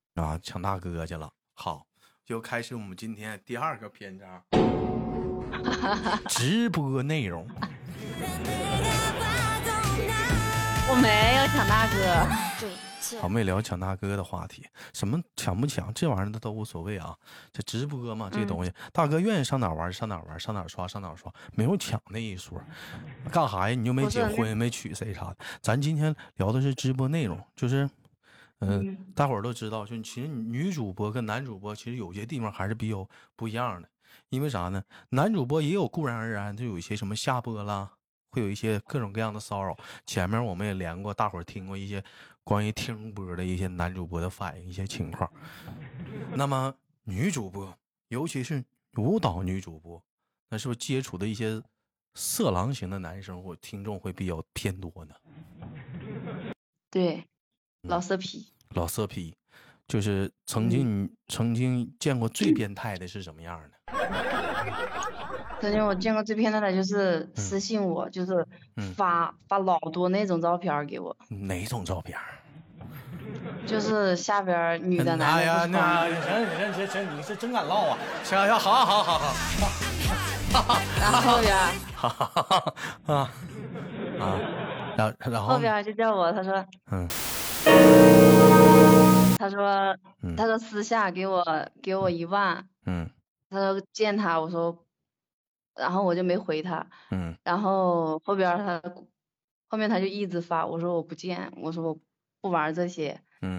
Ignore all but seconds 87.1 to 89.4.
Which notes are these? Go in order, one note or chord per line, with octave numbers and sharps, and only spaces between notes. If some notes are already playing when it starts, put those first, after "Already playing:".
B1 A2 D#3 D#4 C#5 D#5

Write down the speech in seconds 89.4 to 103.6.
他说嗯。他说私下给我给我一万，嗯。他说见他，我说，然后我就没回他，嗯。然后后边他后面他就一直发，我说我不见，我说我不玩这些，嗯。